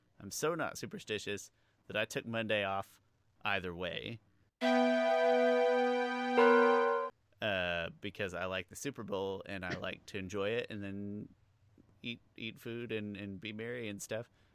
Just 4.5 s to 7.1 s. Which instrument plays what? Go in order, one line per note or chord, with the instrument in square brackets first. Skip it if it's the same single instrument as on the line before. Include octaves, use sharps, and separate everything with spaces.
[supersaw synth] B3 G5 [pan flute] E5
[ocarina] B4
[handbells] A#4 B5 F#6 [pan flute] C#5 [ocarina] C6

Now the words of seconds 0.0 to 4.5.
I'm so not superstitious that I took Monday off either way